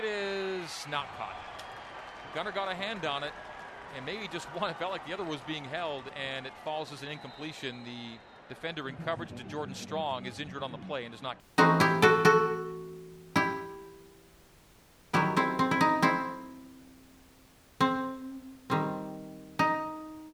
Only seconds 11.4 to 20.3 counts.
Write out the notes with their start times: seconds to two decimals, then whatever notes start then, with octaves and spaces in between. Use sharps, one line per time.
11.58 E3 A3 C4 D#4 F#4
11.80 E4 G4
12.02 F#4 A4
12.25 F#4 A4
13.36 E4 G4
15.13 D#3 F#3 B3 E4 G4
15.37 C4 E4
15.59 C4
15.71 E4
15.81 D#4
16.02 C4 E4
17.80 C4
18.70 D#3 G3 C4
19.59 D#4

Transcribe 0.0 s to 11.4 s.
It is not caught. Gunner got a hand on it, and maybe just one. It felt like the other was being held, and it falls as an incompletion. The defender in coverage to Jordan Strong is injured on the play and does not